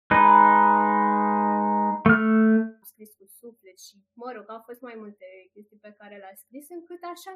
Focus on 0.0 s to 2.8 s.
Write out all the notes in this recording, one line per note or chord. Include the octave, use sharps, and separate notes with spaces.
G#3 D#4 B4
A3 F6